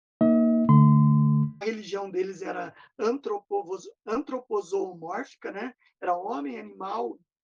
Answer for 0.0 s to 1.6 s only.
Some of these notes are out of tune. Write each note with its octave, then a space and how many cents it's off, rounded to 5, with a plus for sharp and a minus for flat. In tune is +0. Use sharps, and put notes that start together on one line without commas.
A#3 +0 D#4 +0 D#5 +45
D3 +0 A3 +0 C6 -35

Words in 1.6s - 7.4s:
religião deles era antropozoomórfica, né? Era homem, animal